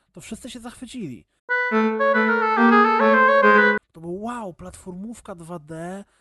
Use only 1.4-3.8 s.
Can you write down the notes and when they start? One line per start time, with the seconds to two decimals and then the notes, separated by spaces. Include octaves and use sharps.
1.50 B4
1.72 A3
2.00 C#5
2.14 A3 B4
2.29 A#4
2.42 A4
2.57 A#3 G4
2.71 G#4
2.85 A4
3.00 A3 C#5
3.14 C5
3.29 C#5
3.43 G#3 C5
3.57 B4